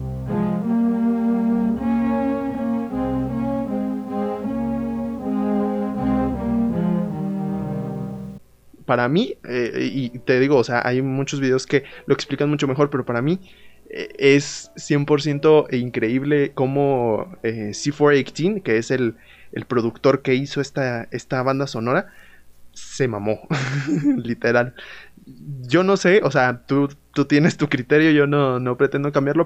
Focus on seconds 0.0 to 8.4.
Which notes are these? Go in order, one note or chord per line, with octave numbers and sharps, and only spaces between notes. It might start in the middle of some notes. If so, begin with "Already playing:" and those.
Already playing: C2 C3
F3 G#3
G3 A#3
C#2 C#3
A#3 C#4
A#3 C#4
C2 C3 G#3 C4
A#3 C#4
G#3 C4
G#3 C4
C#2 C#3 A#3 C#4
G#3 C4
C#2 C3 G#3 C4
G3 A#3
F3 G#3
D#3 G3
C#2 C3